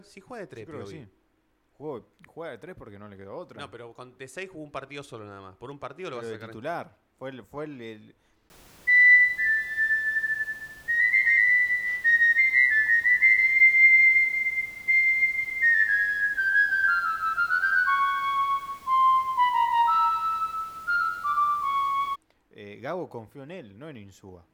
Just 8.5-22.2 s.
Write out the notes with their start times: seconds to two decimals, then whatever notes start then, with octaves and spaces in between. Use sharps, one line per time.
8.88 B6
9.38 A6
10.88 A#6
11.00 B6
11.13 C7
11.26 A#6
11.37 B6
12.04 A#6
12.20 A#6
12.38 C7
12.54 B6
12.70 A6
12.87 A#6
13.05 B6
13.22 C7
13.38 C7
14.88 C7
15.37 C7
15.62 A#6
15.74 A6
15.88 G#6
16.37 G6
16.54 G#6
16.70 G6
16.87 F6
17.04 E6
17.21 E6
17.37 F6
17.49 F#6
17.62 G6
17.74 F#6
17.87 C#6
18.87 C6
19.37 B5
19.53 A#5
19.70 A#5
19.87 E6
20.87 F6
21.00 E6
21.24 D6
21.36 D6
21.61 C#6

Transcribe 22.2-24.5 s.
eh, Gago confió en él, no en Insúa.